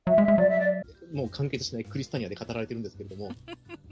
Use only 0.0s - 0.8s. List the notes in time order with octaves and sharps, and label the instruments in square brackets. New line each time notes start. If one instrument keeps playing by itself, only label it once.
[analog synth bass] F#3 [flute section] E5
[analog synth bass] G#3
G#3
[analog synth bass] F#3 [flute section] D5
[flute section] E5
D5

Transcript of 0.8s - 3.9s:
もう完結しないクリスタニアで語られてるんですけれども、